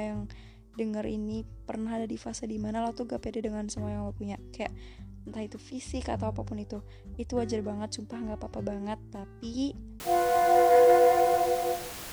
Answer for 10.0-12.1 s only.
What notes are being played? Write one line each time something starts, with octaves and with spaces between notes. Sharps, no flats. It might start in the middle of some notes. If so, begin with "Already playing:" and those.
F4 B4 F5 F#5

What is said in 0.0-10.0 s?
yang denger ini pernah ada di fase di mana lo tuh gak pede dengan semua yang lo punya. Kayak entah itu fisik atau apa pun itu. Itu wajar banget sumpah nggak apa-apa banget. Tapi